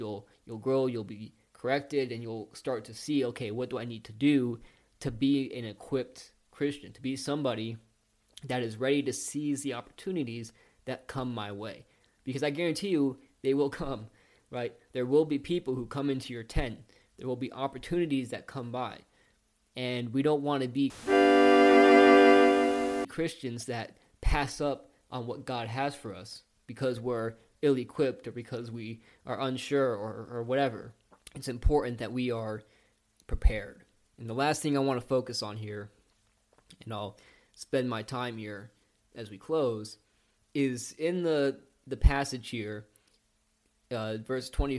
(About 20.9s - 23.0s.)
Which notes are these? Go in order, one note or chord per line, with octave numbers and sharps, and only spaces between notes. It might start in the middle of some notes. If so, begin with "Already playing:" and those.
B3 D4 G4 B4 F5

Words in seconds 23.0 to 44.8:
Christians that pass up on what God has for us because we're ill equipped or because we are unsure or, or whatever. It's important that we are prepared. And the last thing I want to focus on here, and I'll spend my time here as we close, is in the the passage here, uh, verse twenty